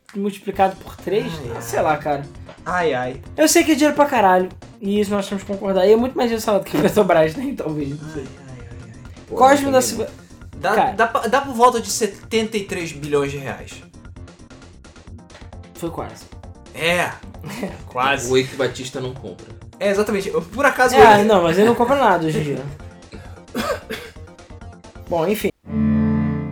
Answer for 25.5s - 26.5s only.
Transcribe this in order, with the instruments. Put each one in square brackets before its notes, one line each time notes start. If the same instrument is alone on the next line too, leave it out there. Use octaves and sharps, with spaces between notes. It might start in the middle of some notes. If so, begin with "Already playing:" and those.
[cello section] F2 D3 A3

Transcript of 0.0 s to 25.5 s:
multiplicado por 3? Ai, ai. Sei lá, cara. Ai, ai. Eu sei que é dinheiro pra caralho. E isso nós temos que concordar. E é muito mais dinheiro do que a Petrobras, né? Talvez. Não sei. Pô, Cosme não da Silva. Dá, Cara. dá, dá por volta de 73 bilhões de reais. Foi quase. É. Quase. O Eike Batista não compra. É, exatamente. Eu, Por acaso, É, eu, não, mas ele não compra nada hoje em dia. Bom, enfim.